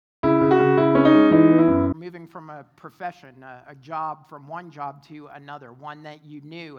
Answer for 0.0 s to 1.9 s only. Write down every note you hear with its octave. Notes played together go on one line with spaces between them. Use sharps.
C#3 E4
C#3
F#4
C#3
C#3 E4
C#4
D#4
G#3
E3 D#4
B3
E4
F#2